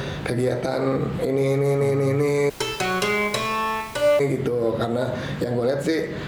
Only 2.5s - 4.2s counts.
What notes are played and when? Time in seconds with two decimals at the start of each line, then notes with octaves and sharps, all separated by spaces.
2.60 A4
2.80 F#3
3.02 G#3
3.34 A3
3.95 D4